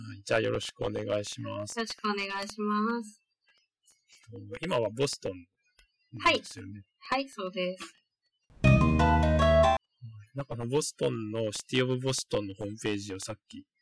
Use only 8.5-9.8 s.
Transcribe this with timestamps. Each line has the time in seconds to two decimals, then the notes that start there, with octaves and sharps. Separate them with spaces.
8.64 E1 C2 D5 D#5
8.81 D#2 C6
8.99 B4 F5 A5
9.23 D#4
9.39 C#5 E5
9.63 G5 A5 C6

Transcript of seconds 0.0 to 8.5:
はい、じゃあよろしくお願いします。よろしくお願いします。今はボストンですよね。はい、そうです。